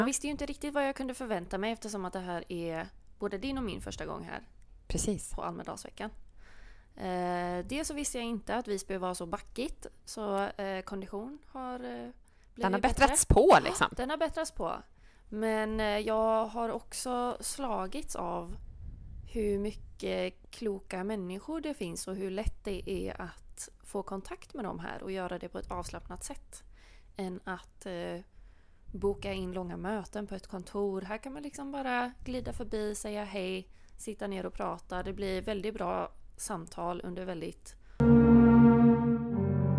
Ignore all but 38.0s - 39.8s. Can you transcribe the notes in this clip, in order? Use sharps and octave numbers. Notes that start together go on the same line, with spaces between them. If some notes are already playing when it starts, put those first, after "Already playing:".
Already playing: D2 C#3 A#3
F#2 C#3 G3